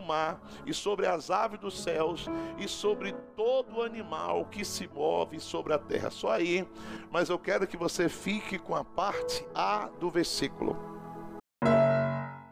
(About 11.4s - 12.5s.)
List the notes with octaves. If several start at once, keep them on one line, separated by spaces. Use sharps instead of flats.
F#1 E5